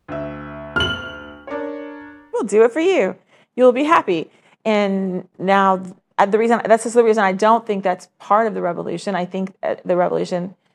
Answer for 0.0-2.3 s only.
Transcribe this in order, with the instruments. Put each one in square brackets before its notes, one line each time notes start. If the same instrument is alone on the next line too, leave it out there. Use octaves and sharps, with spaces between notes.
[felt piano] D2 E5
[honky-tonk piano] F6 F#7
[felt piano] D4 A#4 C#5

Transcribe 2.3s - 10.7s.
We'll do it for you. You'll be happy. And now uh, the reason that's just the reason I don't think that's part of the revolution. I think uh, the revolution